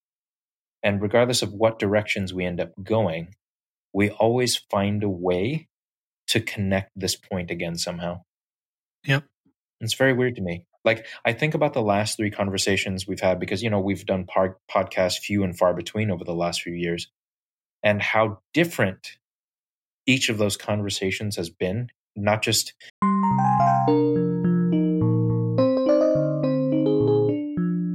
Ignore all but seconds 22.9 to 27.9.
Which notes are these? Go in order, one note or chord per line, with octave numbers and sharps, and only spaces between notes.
G3 C6
A#5
C3
G5
G#5
C3 F5
G5
D4 A#4
F3
F3
D#4
A#2
A#2
C4 C5
C5
D#4 D5
D#5
D3
C4 C5
D#4
G#4
A#2
G#4
D4
F3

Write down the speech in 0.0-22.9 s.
and regardless of what directions we end up going we always find a way to connect this point again somehow Yep. it's very weird to me like i think about the last three conversations we've had because you know we've done par- podcasts few and far between over the last few years and how different each of those conversations has been not just